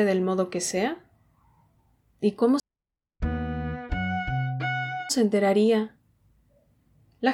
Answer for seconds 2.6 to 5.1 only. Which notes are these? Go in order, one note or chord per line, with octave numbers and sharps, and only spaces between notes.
D#2 B3
F#2 F#5
C3
F#5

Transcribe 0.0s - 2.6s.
del modo que sea. ¿Y cómo